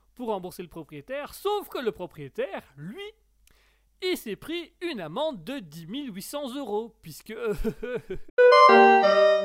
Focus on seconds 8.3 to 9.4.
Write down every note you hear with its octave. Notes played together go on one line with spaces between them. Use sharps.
B4
D5 C6
A#3 G4
G3 D#5